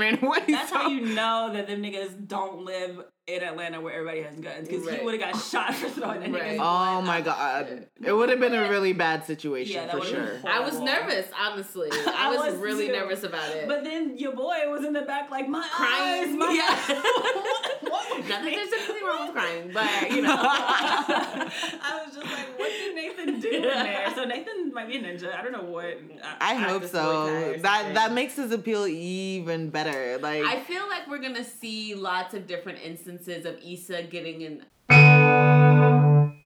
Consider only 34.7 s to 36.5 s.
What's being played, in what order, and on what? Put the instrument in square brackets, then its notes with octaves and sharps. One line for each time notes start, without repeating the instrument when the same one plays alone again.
[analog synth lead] D3 [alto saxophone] B3 [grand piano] C#7 D#7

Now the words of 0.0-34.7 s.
ran away. That's how you know that them niggas don't live in Atlanta where everybody has guns because Right. he would have got shot for throwing that Right. nigga's Oh my god, it would have been a really bad situation Yeah, for sure. I was nervous, honestly. I, I was, was really too. nervous about it. But then your boy was in the back like my crying, eyes, my yeah. what, what Not that there's anything wrong with crying, but you know, I was just like, what did Nathan do in there? So Nathan might be a ninja. I don't know what. I hope so. boy tie or That that makes his appeal even better. Like I feel like we're gonna see lots of different instances of Issa getting in,